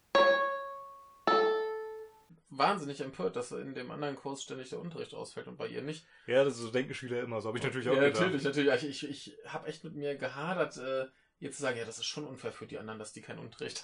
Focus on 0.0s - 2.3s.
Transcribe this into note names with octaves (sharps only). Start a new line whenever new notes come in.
C#5
A4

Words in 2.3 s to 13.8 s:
wahnsinnig empört, dass in dem anderen Kurs ständig der Unterricht ausfällt und bei ihr nicht. Ja, das so denken Schüler immer. So habe ich natürlich auch Ja, gedacht. natürlich, natürlich. Ich, ich, ich habe echt mit mir gehadert, äh, jetzt zu sagen, ja, das ist schon unfair für die anderen, dass die keinen Unterricht